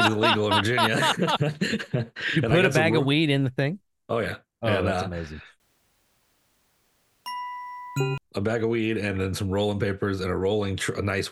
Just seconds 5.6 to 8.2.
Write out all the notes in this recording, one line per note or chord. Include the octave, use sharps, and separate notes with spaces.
B5 B6
C#3 G4 F6 D#7 F7